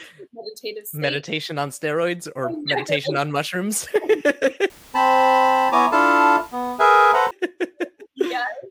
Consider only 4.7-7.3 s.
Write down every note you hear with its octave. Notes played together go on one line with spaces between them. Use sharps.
C4 C5 A5 B5
B3 E4 C#5 G#5 A#5 D6
D4 E4 F4 A4 F5 A5
B3
G#4 A#4 B4 E5 G#5
A4 B4 C5 F#5 A#5